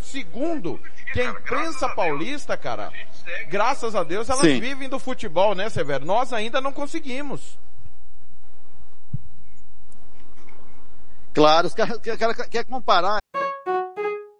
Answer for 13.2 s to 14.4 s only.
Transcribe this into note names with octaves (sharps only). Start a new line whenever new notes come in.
C#5
F#4
G#4